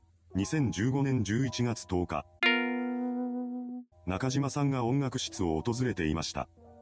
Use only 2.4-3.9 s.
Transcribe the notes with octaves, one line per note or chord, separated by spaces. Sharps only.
B3 F4 A#4